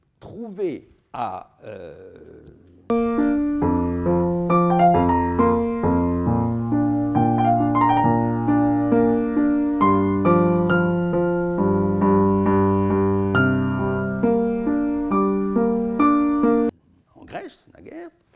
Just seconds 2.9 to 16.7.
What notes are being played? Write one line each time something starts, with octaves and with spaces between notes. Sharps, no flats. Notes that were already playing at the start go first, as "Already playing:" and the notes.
Already playing: A#3 D6
D4
F2
F3
F3 D6
G5
F5
F2
A#5
A#3 C6
F2
A#2
D4
A#2 G5
G5
F5
D4
C6
A#5
G5
A#5
A#2
D4
A#3
D4
G2 C6
F3 D6
F3 F6
F3
G2
G2
G2
G2
C3 F6
G3
A#3
D4
G3 D6
A#3
D4 D6
A#3